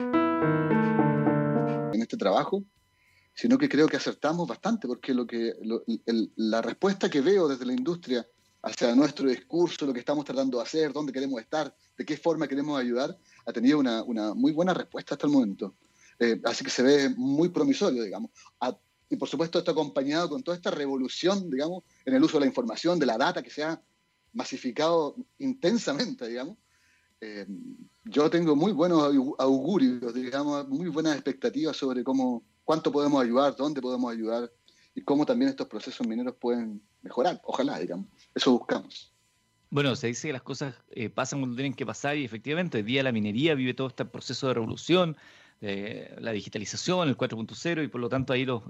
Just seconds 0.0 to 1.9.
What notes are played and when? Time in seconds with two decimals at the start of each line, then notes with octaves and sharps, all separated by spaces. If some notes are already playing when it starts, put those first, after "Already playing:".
Already playing: B3
0.13 E4
0.42 D#3
0.71 A3
0.99 D3
1.26 D3
1.55 A#3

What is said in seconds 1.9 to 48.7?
en este trabajo, sino que creo que acertamos bastante, porque lo que, la respuesta que veo desde la industria hacia nuestro discurso, lo que estamos tratando de hacer, dónde queremos estar, de qué forma queremos ayudar, ha tenido una, una muy buena respuesta hasta el momento. Eh, así que se ve muy promisorio, digamos. Y por supuesto esto acompañado con toda esta revolución, digamos, en el uso de la información, de la data que se ha masificado intensamente, digamos, eh, yo tengo muy buenos augurios, digamos, muy buenas expectativas sobre cómo, cuánto podemos ayudar, dónde podemos ayudar y cómo también estos procesos mineros pueden mejorar. Ojalá, digamos. Eso buscamos. Bueno, se dice que las cosas eh, pasan cuando tienen que pasar y efectivamente hoy día la minería vive todo este proceso de revolución, la digitalización, el 4.0 y por lo tanto ahí los,